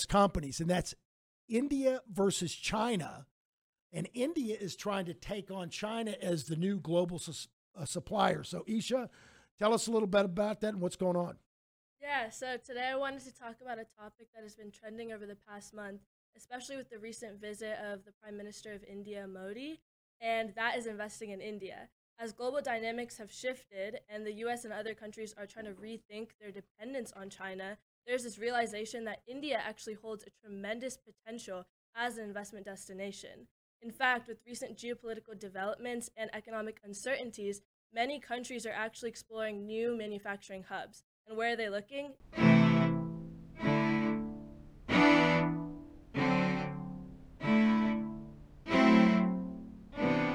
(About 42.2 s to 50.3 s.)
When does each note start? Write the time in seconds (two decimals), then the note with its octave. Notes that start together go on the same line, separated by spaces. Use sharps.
42.35 C3 E3 A3 E4
43.61 D3 A3 E4
44.88 E3 B3 D4
46.16 D3 F#3 C4
47.42 D3 A3 E4
48.69 F#3 A3 C4 E4
49.96 C3 E3 B3 D4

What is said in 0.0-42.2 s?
companies, and that's India versus China. And India is trying to take on China as the new global sus- uh, supplier. So, Isha, tell us a little bit about that and what's going on. Yeah, so today I wanted to talk about a topic that has been trending over the past month, especially with the recent visit of the Prime Minister of India, Modi, and that is investing in India. As global dynamics have shifted and the US and other countries are trying to rethink their dependence on China, there's this realization that India actually holds a tremendous potential as an investment destination. In fact, with recent geopolitical developments and economic uncertainties, many countries are actually exploring new manufacturing hubs. And where are they looking?